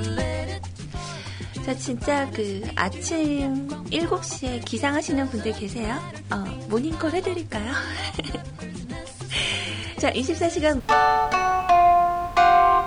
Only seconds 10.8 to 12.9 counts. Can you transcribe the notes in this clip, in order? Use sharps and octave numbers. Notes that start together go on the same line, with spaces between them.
A4 D5 F#5
F#4 F#5
F4
F4 G4 F#5 C6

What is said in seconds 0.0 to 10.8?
let it. 자, 진짜 그 아침 7시에 기상하시는 분들 계세요? 어, 모닝콜 해드릴까요? 자, 24시간